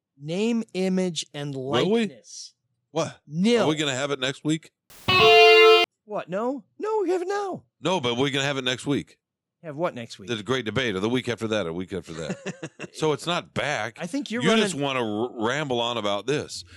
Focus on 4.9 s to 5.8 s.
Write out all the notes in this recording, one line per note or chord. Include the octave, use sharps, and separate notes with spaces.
F#4
F4 A4